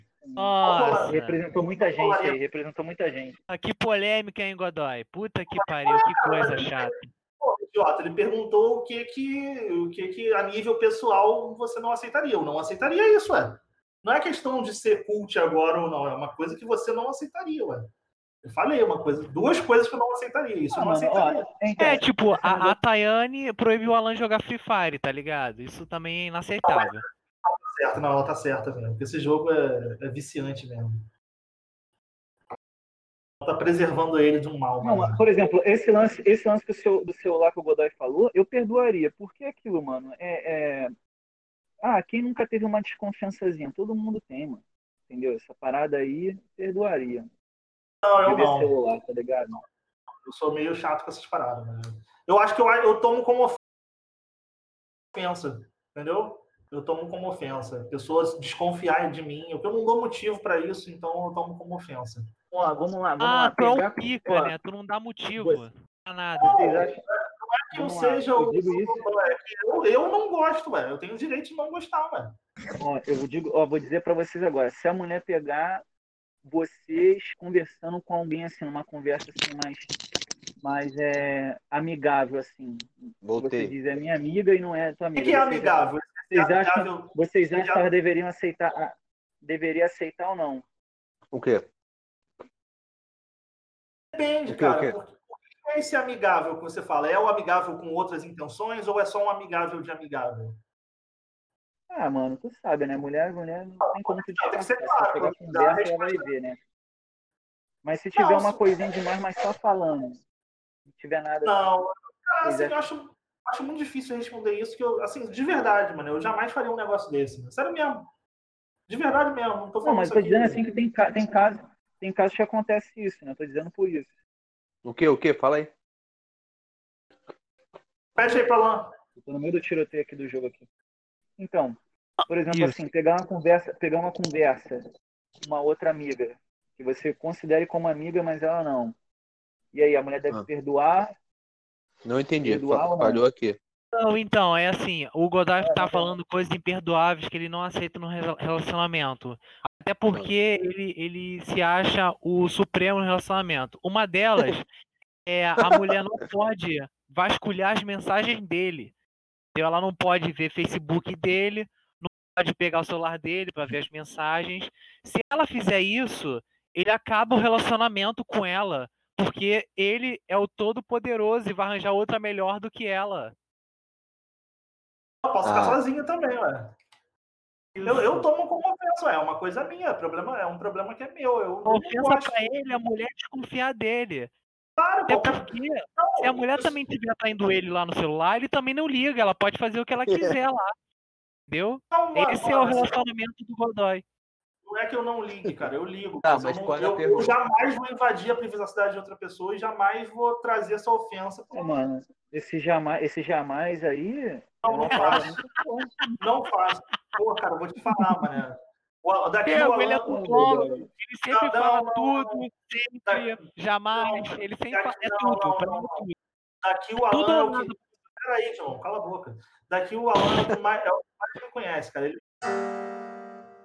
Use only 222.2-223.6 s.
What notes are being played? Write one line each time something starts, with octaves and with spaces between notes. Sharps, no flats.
G3 G#3 A#3 A4 F#5